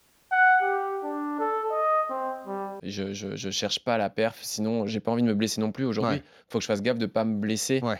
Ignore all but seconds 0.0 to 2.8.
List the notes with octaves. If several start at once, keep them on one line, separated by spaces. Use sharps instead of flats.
F#5
G4
D4
A4
D#5
C4
G3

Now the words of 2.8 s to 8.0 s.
Je, je, je cherche pas la perf, sinon, j'ai pas envie de me blesser non plus. Aujourd'hui, Ouais. faut que je fasse gaffe de pas me blesser.